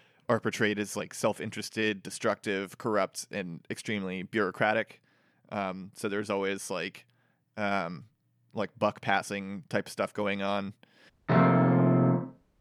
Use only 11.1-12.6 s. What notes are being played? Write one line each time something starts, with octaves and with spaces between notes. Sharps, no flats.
C3 F3 A3 A#3 C4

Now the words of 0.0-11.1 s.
are portrayed as like self-interested, destructive, corrupt, and extremely bureaucratic. Um, so there's always like um, like buck passing type stuff going on.